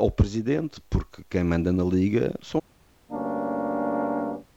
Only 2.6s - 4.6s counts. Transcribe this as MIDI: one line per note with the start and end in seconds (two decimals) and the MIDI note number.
3.12 4.35 38
3.12 4.35 43
3.12 4.35 58
3.12 4.35 61
3.12 4.35 62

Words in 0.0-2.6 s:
ao presidente, porque quem manda na liga são